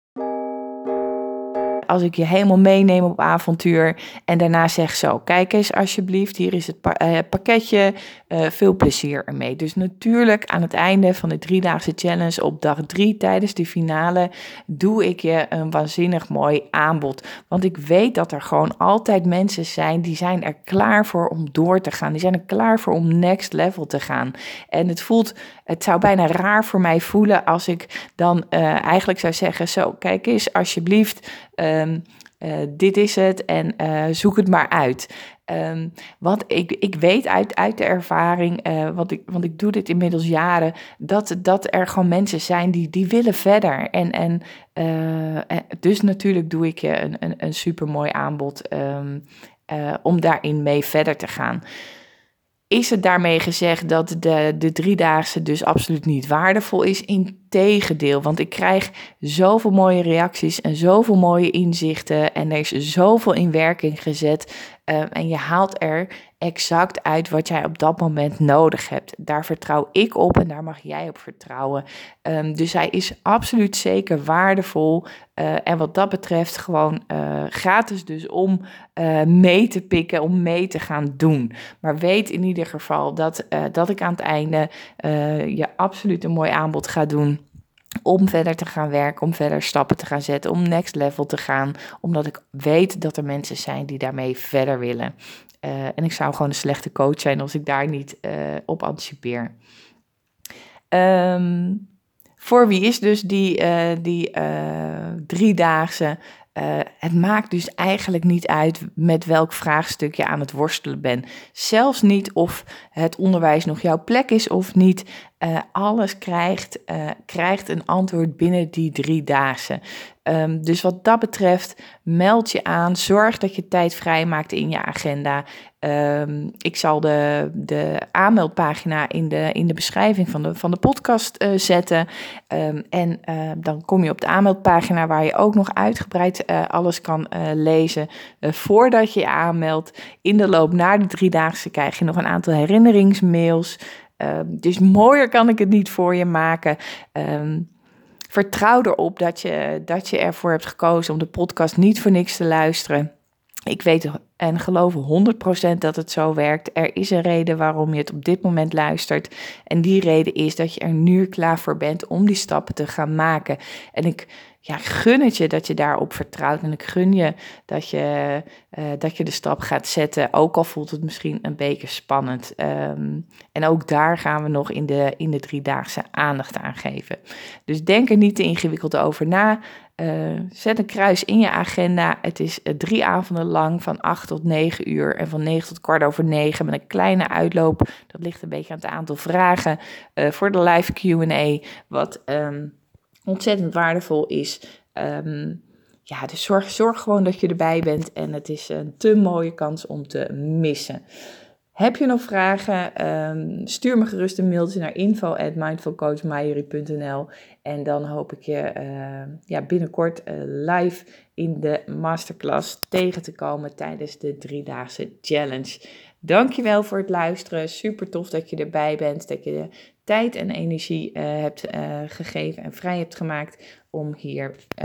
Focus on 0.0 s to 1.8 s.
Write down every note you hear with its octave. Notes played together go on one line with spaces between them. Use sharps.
C4 G4 A#4 D#5 G#5
C4 G4 A#4 D#5 G#5
C4 G4 A#4 D#5 G#5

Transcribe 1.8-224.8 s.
als ik je helemaal meeneem op avontuur en daarna zeg zo, kijk eens alsjeblieft, hier is het uh, pakketje, uh, veel plezier ermee. Dus natuurlijk aan het einde van de driedaagse challenge op dag drie tijdens de finale doe ik je een waanzinnig mooi aanbod. Want ik weet dat er gewoon altijd mensen zijn die zijn er klaar voor om door te gaan. Die zijn er klaar voor om next level te gaan. En het voelt, het zou bijna raar voor mij voelen als ik dan uh, eigenlijk zou zeggen: Zo, kijk eens, alsjeblieft. Um, uh, dit is het en uh, zoek het maar uit. Um, ik, ik weet uit, uit de ervaring, uh, want, ik, want ik doe dit inmiddels jaren, dat, dat er gewoon mensen zijn die, die willen verder. En, en dus natuurlijk doe ik je een, een, een supermooi aanbod um, om daarin mee verder te gaan. Is het daarmee gezegd dat de, de driedaagse dus absoluut niet waardevol is? Integendeel, want ik krijg zoveel mooie reacties en zoveel mooie inzichten en er is zoveel in werking gezet. Uh, en je haalt er exact uit wat jij op dat moment nodig hebt. Daar vertrouw ik op en daar mag jij op vertrouwen. Um, dus hij is absoluut zeker waardevol. Uh, en wat dat betreft gewoon uh, gratis dus om mee te pikken, om mee te gaan doen. Maar weet in ieder geval dat, dat ik aan het einde je absoluut een mooi aanbod ga doen om verder te gaan werken, om verder stappen te gaan zetten, om next level te gaan, omdat ik weet dat er mensen zijn die daarmee verder willen. Uh, en ik zou gewoon een slechte coach zijn als ik daar niet uh, op anticipeer. Um, voor wie is dus die, uh, die driedaagse? het maakt dus eigenlijk niet uit met welk vraagstuk je aan het worstelen bent. Zelfs niet of het onderwijs nog jouw plek is of niet. Uh, alles krijgt, uh, krijgt een antwoord binnen die drie dagen. Um, dus wat dat betreft, meld je aan. Zorg dat je tijd vrijmaakt in je agenda. Um, ik zal de, de aanmeldpagina in de, in de beschrijving van de, van de podcast uh, zetten. Um, en dan kom je op de aanmeldpagina waar je ook nog uitgebreid alles kan lezen. voordat je je aanmeldt. In de loop naar de driedaagse krijg je nog een aantal herinneringsmails. Um, dus mooier kan ik het niet voor je maken. Um, vertrouw erop dat je, dat je ervoor hebt gekozen om de podcast niet voor niks te luisteren. Ik weet en geloof 100% dat het zo werkt. Er is een reden waarom je het op dit moment luistert. En die reden is dat je er nu klaar voor bent om die stappen te gaan maken. En ik ja, gun het je dat je daarop vertrouwt. En ik gun je dat je, uh, dat je de stap gaat zetten. Ook al voelt het misschien een beetje spannend. Um, en ook daar gaan we nog in de, in de driedaagse aandacht aan geven. Dus denk er niet te ingewikkeld over na. Uh, zet een kruis in je agenda. Het is uh, drie avonden lang van 8 tot 9 uur en van 9 tot kwart over 9 met een kleine uitloop. Dat ligt een beetje aan het aantal vragen uh, voor de live QA. Wat um, ontzettend waardevol is. Um, ja, dus zorg, zorg gewoon dat je erbij bent en het is een te mooie kans om te missen. Heb je nog vragen? Um, stuur me gerust een mailtje naar info@mindfulcoachmayuri.nl en dan hoop ik je uh, ja, binnenkort uh, live in de masterclass tegen te komen tijdens de driedaagse challenge. Dankjewel voor het luisteren. Super tof dat je erbij bent, dat je tijd en energie uh, hebt uh, gegeven en vrij hebt gemaakt om hier